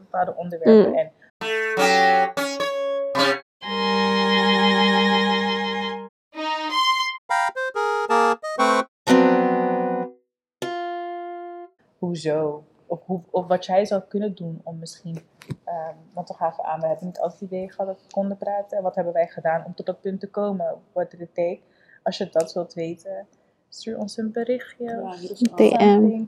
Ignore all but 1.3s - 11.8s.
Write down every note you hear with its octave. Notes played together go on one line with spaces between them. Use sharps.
A3
F#3 C#4 G4
C#4
C#5
C3 C#4
G3 A#4 G#5 C6 A#6
D#4
C6
F5 G5 A#5 B5
C5
G#4 A#4
A#3 G#4 A#4 A5
D#5
A3 C4 B4 C5 G5 C#6
F3 F#3 B3 C4 D4
F4